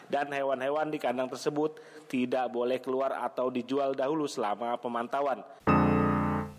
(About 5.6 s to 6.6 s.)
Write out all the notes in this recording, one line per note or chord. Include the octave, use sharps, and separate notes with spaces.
F2 D3 G#3 A4 D#6 E7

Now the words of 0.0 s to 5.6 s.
dan hewan-hewan di kandang tersebut tidak boleh keluar atau dijual dahulu selama pemantauan.